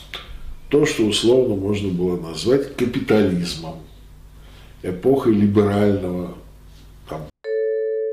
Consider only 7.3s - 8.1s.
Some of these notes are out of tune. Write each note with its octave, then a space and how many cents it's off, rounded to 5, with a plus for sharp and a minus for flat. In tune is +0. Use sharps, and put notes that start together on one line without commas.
A4 +0 C#5 +0